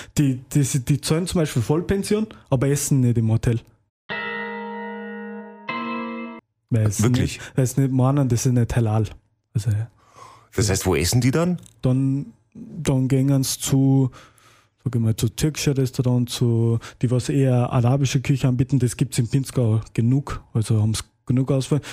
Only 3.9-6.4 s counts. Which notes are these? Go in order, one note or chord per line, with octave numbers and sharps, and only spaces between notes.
G#3 A#4 E5
A#3 E4 C5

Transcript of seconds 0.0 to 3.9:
die, die, die zahlen zum Beispiel Vollpension, aber essen nicht im Hotel.